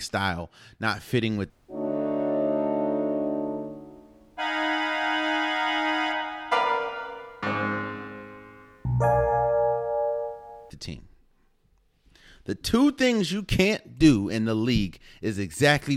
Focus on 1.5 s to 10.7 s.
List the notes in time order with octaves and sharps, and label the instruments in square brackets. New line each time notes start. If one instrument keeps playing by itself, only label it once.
[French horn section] D3 A3 D4 D#4 F#4 C#5
[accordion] D#4 F5 F#5 G#5 B5
[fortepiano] A#4 B4 D5 F5 B5
G#2 C4
[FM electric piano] B1
A#4 D5 F5 G#5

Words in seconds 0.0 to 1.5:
style not fitting with